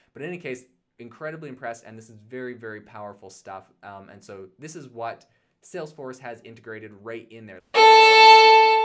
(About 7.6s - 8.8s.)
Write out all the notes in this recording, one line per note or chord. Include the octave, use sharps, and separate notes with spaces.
A4 A5